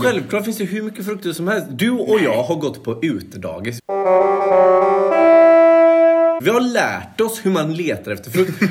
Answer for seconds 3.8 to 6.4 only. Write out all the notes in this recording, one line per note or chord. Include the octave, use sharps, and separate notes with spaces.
G3
F#3
G3
G3
F#3
G3
E4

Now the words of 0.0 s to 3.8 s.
självklart finns det hur mycket frukter som helst. Du och jag har gått på utedagis.